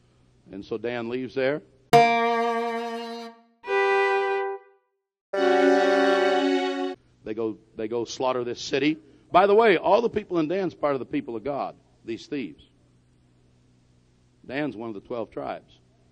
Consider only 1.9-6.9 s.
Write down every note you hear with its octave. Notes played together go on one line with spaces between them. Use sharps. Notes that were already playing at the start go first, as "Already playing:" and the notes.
A#3
G4 B4
G3 C#4 F#4 F#5